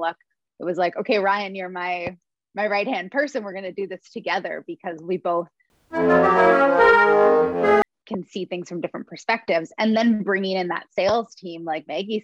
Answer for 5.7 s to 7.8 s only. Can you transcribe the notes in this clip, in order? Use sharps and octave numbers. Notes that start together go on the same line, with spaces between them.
F2 E4
F#3 F4
F#3 G4
A#3 E4
C#4
F3
G#3 A#4
G#3
D#3
F2
F2
F2
A3 G#4